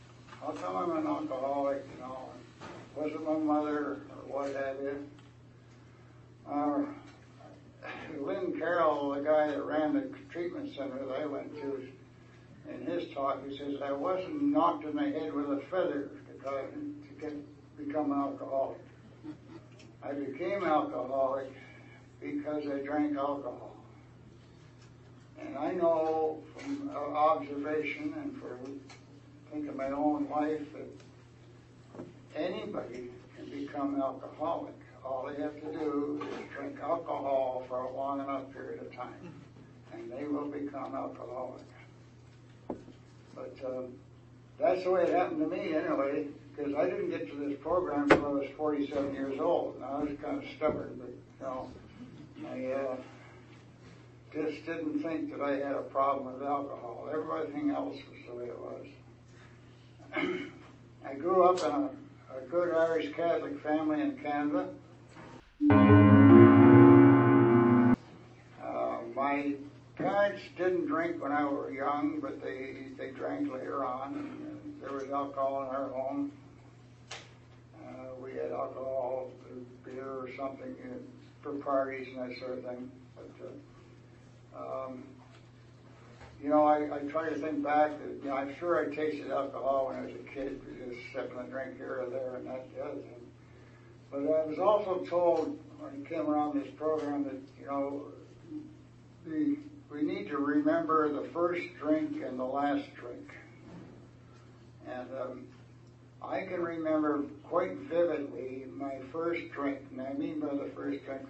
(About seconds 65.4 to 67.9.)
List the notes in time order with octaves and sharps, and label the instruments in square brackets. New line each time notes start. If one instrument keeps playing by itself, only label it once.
[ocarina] D4
[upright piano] G#2 [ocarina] C#4
[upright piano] G#2 [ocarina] D4
[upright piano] A2 [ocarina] C#4
[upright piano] A#2
B2
[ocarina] B3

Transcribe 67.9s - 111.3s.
Uh, my parents didn't drink when I was young, but they, they drank later on. And there was alcohol in our home. Uh, we had alcohol, beer or something you know, for parties and that sort of thing. But uh, um, you know, I, I try to think back that, you know, I'm sure I tasted alcohol when I was a kid, just sipping a drink here or there and that the other thing. But I was also told when I came around this program that, you know, the, we need to remember the first drink and the last drink. And um, I can remember quite vividly my first drink, and I mean by the first drink,